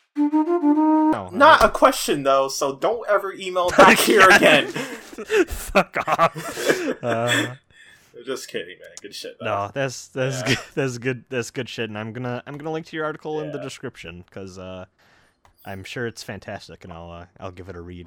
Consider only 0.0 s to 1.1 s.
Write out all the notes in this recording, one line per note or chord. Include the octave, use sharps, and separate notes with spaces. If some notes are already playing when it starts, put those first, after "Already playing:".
D4
D#4
F4
D4
D#4